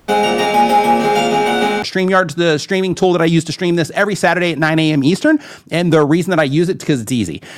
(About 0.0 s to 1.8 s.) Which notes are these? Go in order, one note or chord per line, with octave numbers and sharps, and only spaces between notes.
G#3 C4 F#5
A#2 A#5
G#3 C4 A#5
A#2 G#5
G#3 C4 G#5
A#2 G#5
G#3 C4
A#2 F5
G#3 C4
A#2 F#5
G#3 C4